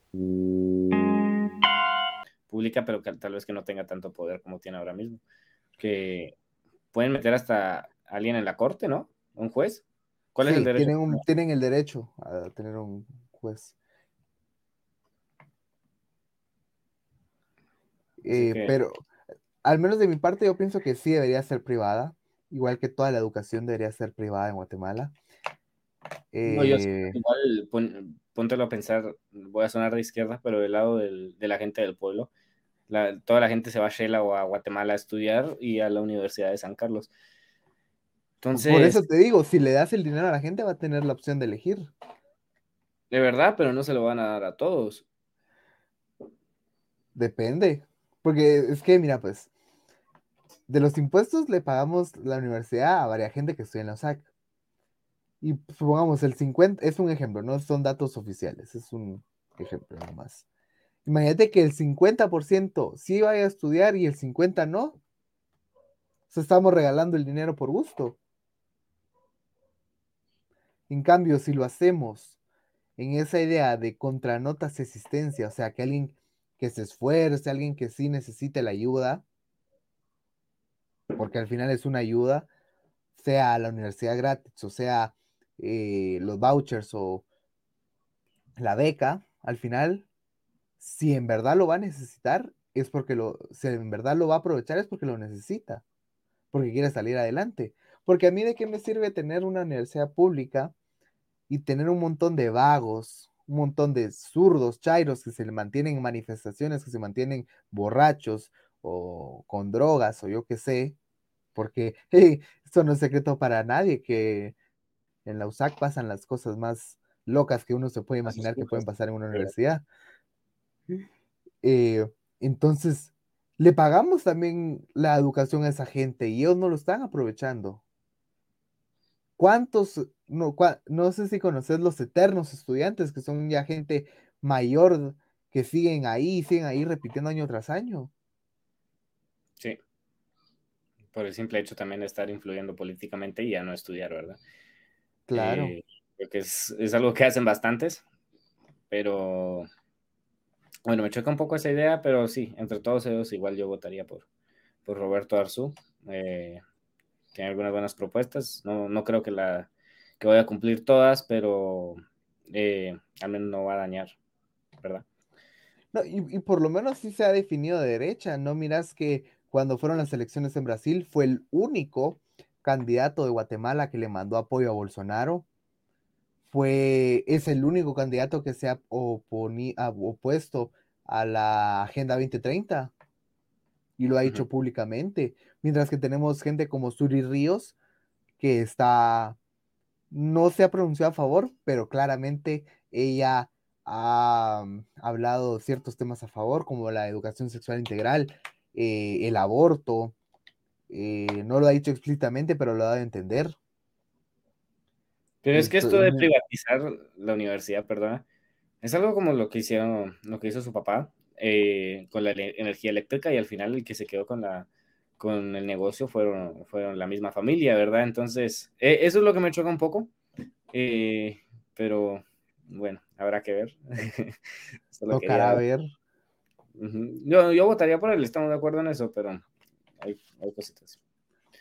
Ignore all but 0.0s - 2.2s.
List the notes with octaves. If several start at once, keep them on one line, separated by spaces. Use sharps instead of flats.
F#2
G#3
F5 F#5 C6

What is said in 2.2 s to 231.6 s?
pública, pero que, tal vez que no tenga tanto poder como tiene ahora mismo. Que pueden meter hasta alguien en la corte, ¿no? Un juez. ¿Cuál es el derecho? Tienen, tienen el derecho a tener un juez. Eh, pero al menos de mi parte yo pienso que sí debería ser privada, igual que toda la educación debería ser privada en Guatemala. No, yo eh, igual póntelo a pensar, voy a sonar de izquierda, pero del lado de la gente del pueblo, toda la gente se va a Shela o a Guatemala a estudiar y a la Universidad de San Carlos. Entonces, Por eso te digo, si le das el dinero a la gente va a tener la opción de elegir. De verdad, pero no se lo van a dar a todos. Depende. Porque es que, mira, pues, de los impuestos le pagamos la universidad a varias gente que estudia en la USAC. Y supongamos el 50, es un ejemplo, no son datos oficiales, es un ejemplo nada más. Imagínate que el 50% sí vaya a estudiar y el 50% no. O sea, estamos regalando el dinero por gusto. En cambio, si lo hacemos en esa idea de contranotas existencia, o sea, que alguien que se esfuerce, alguien que sí necesite la ayuda, porque al final es una ayuda, sea la universidad gratis o sea eh, los vouchers o la beca, al final si en verdad lo va a necesitar, es porque lo, si en verdad lo va a aprovechar, es porque lo necesita, porque quiere salir adelante. Porque a mí de qué me sirve tener una universidad pública y tener un montón de vagos, un montón de zurdos, chairos que se mantienen en manifestaciones, que se mantienen borrachos o con drogas o yo qué sé, porque esto no es secreto para nadie que en la USAC pasan las cosas más locas que uno se puede imaginar que pueden pasar en una universidad. Eh, entonces, le pagamos también la educación a esa gente y ellos no lo están aprovechando. ¿Cuántos, no, no sé si conoces los eternos estudiantes, que son ya gente mayor que siguen ahí, siguen ahí repitiendo año tras año? Sí. Por el simple hecho también de estar influyendo políticamente y ya no estudiar, ¿verdad? Claro. Eh, creo que es, es, algo que hacen bastantes, pero bueno, me choca un poco esa idea, pero sí, entre todos ellos igual yo votaría por, por Roberto Arzú. Eh, tiene algunas buenas propuestas, no, no creo que, la, que vaya a cumplir todas, pero eh, al menos no va a dañar, ¿verdad? No, y, y, por lo menos sí se ha definido de derecha, ¿no? Miras que cuando fueron las elecciones en Brasil fue el único candidato de Guatemala que le mandó apoyo a Bolsonaro. Fue, es el único candidato que se ha opuesto a la Agenda 2030 y lo ha hecho públicamente, mientras que tenemos gente como Suri Ríos que está, no se ha pronunciado a favor, pero claramente ella ha mm, hablado ciertos temas a favor, como la educación sexual integral, eh, el aborto, eh, no lo ha dicho explícitamente, pero lo ha dado a entender. Pero es que esto de privatizar la universidad, perdona, es algo como lo que hicieron, lo que hizo su papá eh, con la energía eléctrica y al final el que se quedó con la con el negocio fueron, fueron la misma familia, ¿verdad? Entonces, eh, eso es lo que me choca un poco, pero bueno, habrá que ver. Tocará ver. Yo, yo, votaría por él, estamos de acuerdo en eso, pero hay, hay cositas.